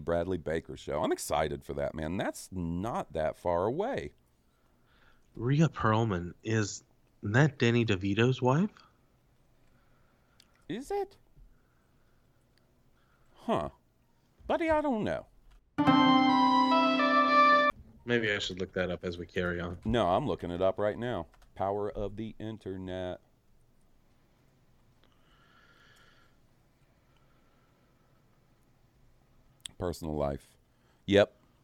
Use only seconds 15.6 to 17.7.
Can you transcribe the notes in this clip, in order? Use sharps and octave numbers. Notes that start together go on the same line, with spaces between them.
D4
C4 C6
B5
E5
D5
D5